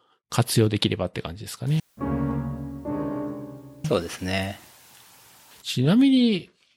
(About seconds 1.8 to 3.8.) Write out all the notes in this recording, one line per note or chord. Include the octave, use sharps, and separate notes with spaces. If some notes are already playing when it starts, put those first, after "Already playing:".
D2 C#3 F#3 A#3 C#4
C#2 C3 D#3 G#3 C#4 D4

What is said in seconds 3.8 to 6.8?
そうですね。ちなみに、